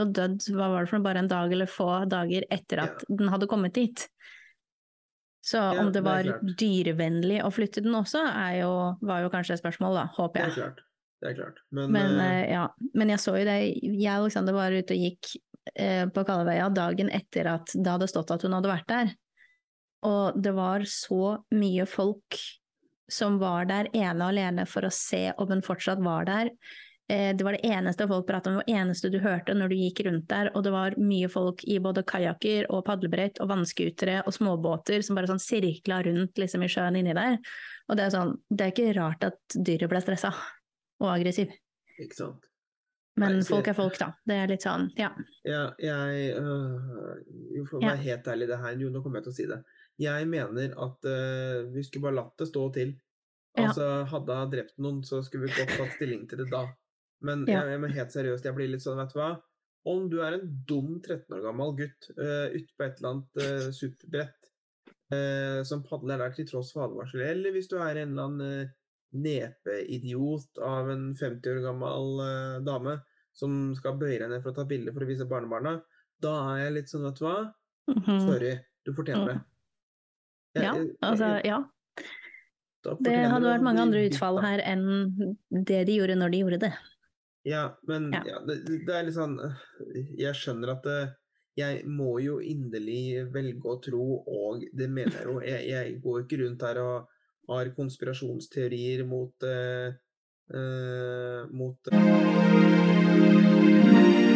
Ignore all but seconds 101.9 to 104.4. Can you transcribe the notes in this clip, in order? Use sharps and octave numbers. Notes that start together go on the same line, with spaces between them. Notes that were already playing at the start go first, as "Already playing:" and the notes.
Already playing: F3 G#3 D#4 C5
A#4
F3 G#3 D#4 C5
G3 A#3 D4 F4 A#5